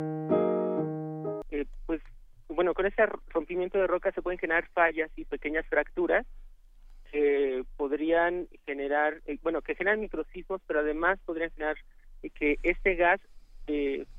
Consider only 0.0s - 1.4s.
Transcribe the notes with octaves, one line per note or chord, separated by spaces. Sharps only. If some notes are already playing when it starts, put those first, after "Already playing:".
Already playing: D#3
F#3 A#3 D#4 G#4
D#3
D#4 G#4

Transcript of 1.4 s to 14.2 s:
pues bueno con ese rompimiento de roca se pueden generar fallas y pequeñas fracturas que podrían generar bueno que generan microsismos pero además podrían generar que este gas eh,